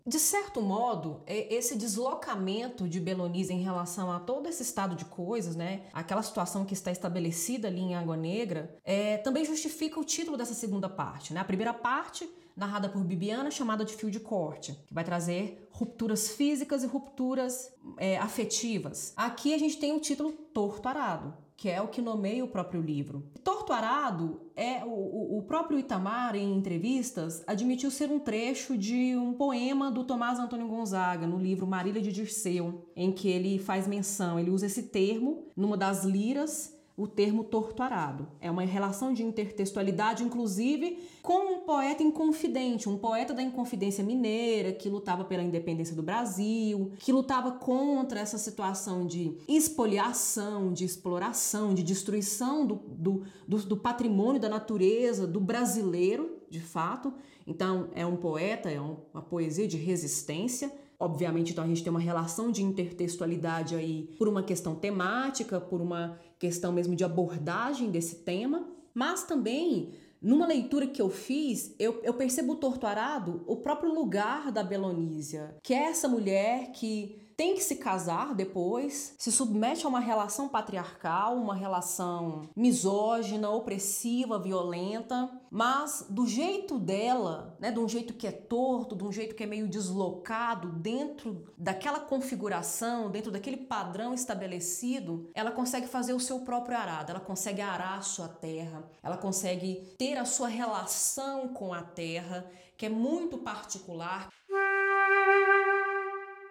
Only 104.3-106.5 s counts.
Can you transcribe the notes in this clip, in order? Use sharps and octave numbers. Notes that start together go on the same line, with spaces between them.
G4